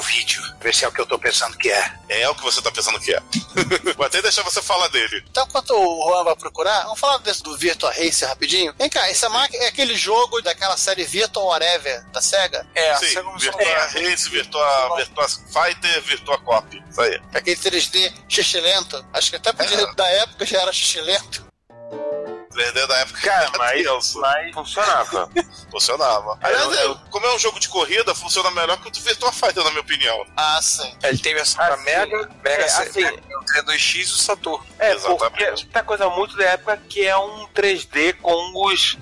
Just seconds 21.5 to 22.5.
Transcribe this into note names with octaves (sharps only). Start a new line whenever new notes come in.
A#2
D4 D#4 F4 A4 C#5
E3 G#3 C4
G2 F4 A4 D#5 F5 F#5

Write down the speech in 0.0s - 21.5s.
vídeo, ver se é o que eu tô pensando que é. É o que você tá pensando que é. Vou até deixar você falar dele. Então, enquanto o Juan vai procurar, vamos falar desse do Virtua Racer rapidinho. Vem cá, essa máquina é aquele jogo daquela série Virtua Whatever da SEGA? É, Sim, Virtua Race, Virtua, Virtua Fighter, Virtua Cop. Isso aí. Aquele 3D xixilento. Acho que até podia, É. da época já era xixilento.